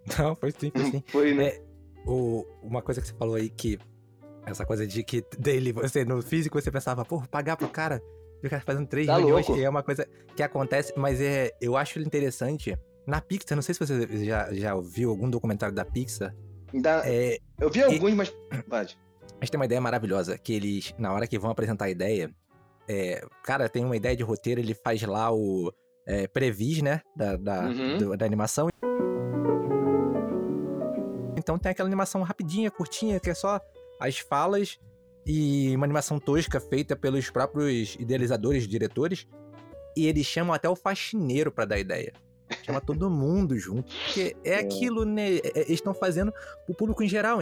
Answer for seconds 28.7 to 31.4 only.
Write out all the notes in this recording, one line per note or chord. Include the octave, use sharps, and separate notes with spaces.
B3 B4
F#3
B2
D4
A#4
F#3 A4
C#3
G#4
F#2 G#4
A4
B3
A3 D5
F#3
D3
C#4
B3 D#5
G3
B2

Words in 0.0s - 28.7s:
Não, foi sim, foi sim. foi, né? É, o, uma coisa que você falou aí que. Essa coisa de que dele, você no físico você pensava, pô, pagar pro cara, ficar fazendo três tá milhões, louco. é uma coisa que acontece, mas é, eu acho interessante. Na Pixar, não sei se você já, já ouviu algum documentário da Pixar. Da, é, eu vi alguns, e, mas. Pode. Mas tem uma ideia maravilhosa, que eles, na hora que vão apresentar a ideia, é, cara, tem uma ideia de roteiro, ele faz lá o é, previs, né? Da, da, Uhum. do- da animação.